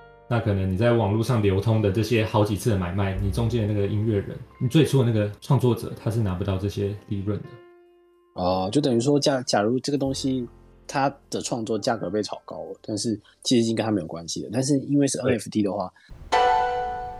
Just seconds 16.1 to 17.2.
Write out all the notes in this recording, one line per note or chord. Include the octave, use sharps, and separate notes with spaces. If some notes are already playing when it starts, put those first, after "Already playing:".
G4 A4 B4 F#5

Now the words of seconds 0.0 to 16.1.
那可能你在网络上流通的这些好几次的买卖，你中间的那个音乐人，你最初的那个创作者，他是拿不到这些利润的。哦，就等于说，假假如这个东西它的创作价格被炒高了，但是其实已经跟他没有关系了。但是因为是 NFT 的话，